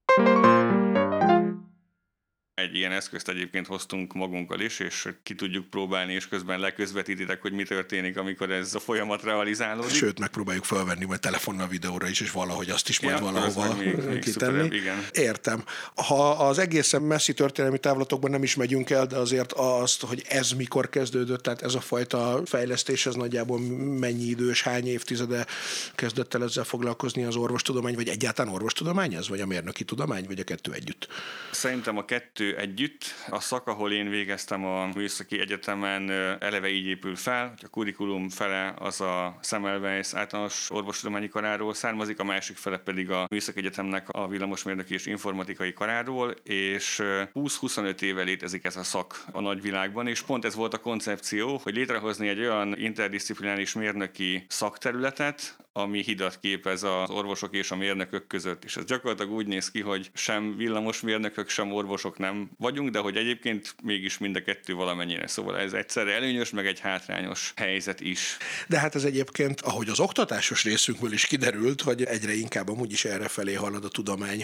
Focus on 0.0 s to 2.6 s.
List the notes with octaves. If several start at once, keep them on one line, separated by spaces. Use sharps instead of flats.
C5 C6
G3 A#3
C5 C6
C#6
A#2 C5 C6
G3 A#3
G2 C#5
D#5
F3 G#3 G5
F4 F5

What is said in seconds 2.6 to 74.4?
egy ilyen eszközt egyébként hoztunk magunkkal is, és ki tudjuk próbálni, és közben leközvetítitek, hogy mi történik, amikor ez a folyamat realizálódik. Sőt, megpróbáljuk felvenni majd telefonnal videóra is, és valahogy azt is majd Ja, valahova még- még kitenni. igen. Értem. Ha az egészen messzi történelmi távlatokban nem is megyünk el, de azért azt, hogy ez mikor kezdődött, tehát ez a fajta fejlesztés, ez nagyjából mennyi idős, hány évtizede kezdett el ezzel foglalkozni az orvostudomány, vagy egyáltalán orvostudomány ez, vagy a mérnöki tudomány, vagy a kettő együtt? Szerintem a kettő együtt. A szak, ahol én végeztem a Műszaki Egyetemen eleve így épül fel, hogy a kurikulum fele az a Semmelweis általános orvostudományi karáról származik, a másik fele pedig a Műszaki Egyetemnek a villamosmérnöki és informatikai karáról, és ö, 20-25 éve létezik ez a szak a nagyvilágban, és pont ez volt a koncepció, hogy létrehozni egy olyan interdisziplináris mérnöki szakterületet, ami hidat képez az orvosok és a mérnökök között. És ez gyakorlatilag úgy néz ki, hogy sem villamosmérnökök, sem orvosok nem vagyunk, de hogy egyébként mégis mind a kettő valamennyire. Szóval ez egyszerre előnyös, meg egy hátrányos helyzet is. De hát ez egyébként, ahogy az oktatásos részünkből is kiderült, hogy egyre inkább amúgy is erre felé halad a tudomány,